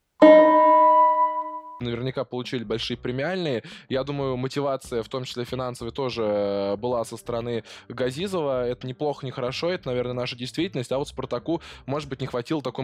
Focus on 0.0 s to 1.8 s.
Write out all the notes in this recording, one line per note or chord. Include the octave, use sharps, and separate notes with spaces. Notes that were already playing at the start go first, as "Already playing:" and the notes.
D#4 B5